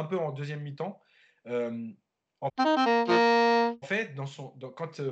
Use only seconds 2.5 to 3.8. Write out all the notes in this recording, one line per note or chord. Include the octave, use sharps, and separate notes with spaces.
C4
D#4
C4
A#3
F3 A#3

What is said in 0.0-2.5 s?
peu en deuxième mi-temps en